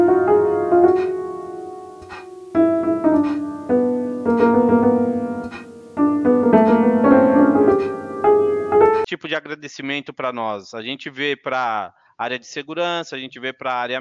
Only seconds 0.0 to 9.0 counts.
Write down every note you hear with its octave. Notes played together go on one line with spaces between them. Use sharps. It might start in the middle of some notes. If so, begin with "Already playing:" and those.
Already playing: D#4 F4
F#4
G#4
F4
F#4
E4
E4
D#4
D4
B3
A#3
A#3
B3
A#3
B3
D4
B3
A#3
A3
A#3
B3
C#4
C4
D4
C#4
G#4
G4
G#4
G#4
A4